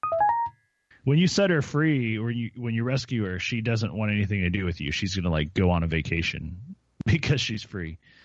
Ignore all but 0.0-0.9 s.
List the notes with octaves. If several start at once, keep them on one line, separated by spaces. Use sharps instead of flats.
D#6
E5
G#5
A#5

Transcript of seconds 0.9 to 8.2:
when you set her free or you when you rescue her she doesn't want anything to do with you. She's gonna like go on a vacation because she's free.